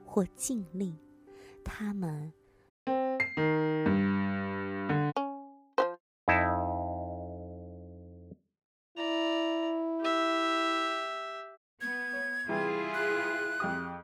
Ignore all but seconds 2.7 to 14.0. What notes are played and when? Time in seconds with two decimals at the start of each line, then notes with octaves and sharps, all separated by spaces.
2.87 C4
3.20 C7
3.37 D#3
3.86 G2
4.89 D3
5.16 C#4
5.78 F3 G4 C5
6.28 F2 D#4 E4 A5
8.98 E4 D5 A#5
10.00 G4 E5
11.81 B3 G#6
12.13 C#5
12.48 C3 E3 G3 E4 F4 G#4
12.94 F#6
13.60 F2 G4 D#6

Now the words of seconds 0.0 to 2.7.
或禁令，它们